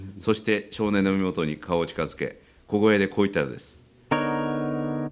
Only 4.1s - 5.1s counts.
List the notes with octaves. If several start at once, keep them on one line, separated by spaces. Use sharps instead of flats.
D3 B3 D#4 A#4 C#5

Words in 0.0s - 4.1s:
そして少年の身元に顔を近づけ小声でこう言ったのです。